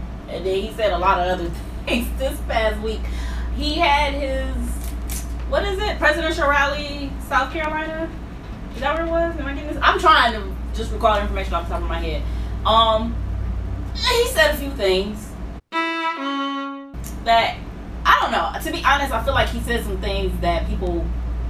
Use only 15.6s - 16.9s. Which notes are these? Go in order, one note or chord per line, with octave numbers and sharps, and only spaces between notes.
E4
C#4